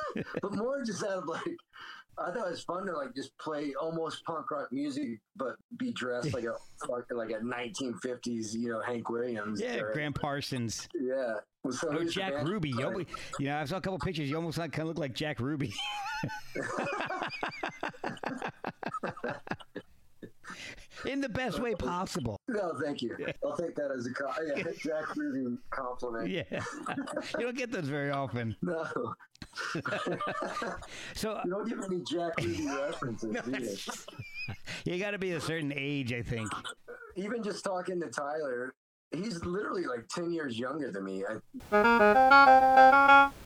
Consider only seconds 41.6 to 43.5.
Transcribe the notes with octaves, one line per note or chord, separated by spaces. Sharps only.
G#3
A#3
G#3
C4
C#4
C4
C4
C4
C#4
C#4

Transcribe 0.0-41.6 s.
but more just out of like. I thought it was fun to like just play almost punk rock music, but be dressed like a fucking like a 1950s, you know, Hank Williams. Yeah, or- Gram Parsons. yeah. So Or Jack? Ruby. You, almost, you know, I saw a couple pictures. You almost like kind of look like Jack Ruby. In the best way possible. No, thank you. I'll take that as a co- yeah, Jack Ruby compliment. Yeah. you don't get those very often. No, So you don't give any Jack Ruby references. you? you got to be a certain age, I think. Even just talking to Tyler, he's literally like ten years younger than me, at,